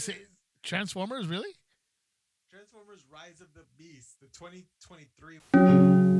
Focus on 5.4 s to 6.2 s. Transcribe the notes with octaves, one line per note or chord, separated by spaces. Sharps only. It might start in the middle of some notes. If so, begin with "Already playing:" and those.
F#3 C#4
C#3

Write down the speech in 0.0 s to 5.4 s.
saying-? Transformers, really? Transformers: Rise of the Beast, the 2023